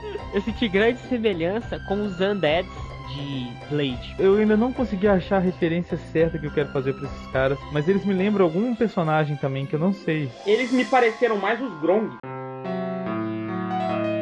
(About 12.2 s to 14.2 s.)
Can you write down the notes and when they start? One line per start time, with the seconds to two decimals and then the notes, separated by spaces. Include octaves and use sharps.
12.23 C3
12.64 F#3 E5
13.06 A2
13.48 F#3
13.71 F#5
13.80 E5
13.89 A2 D#5
14.04 D#5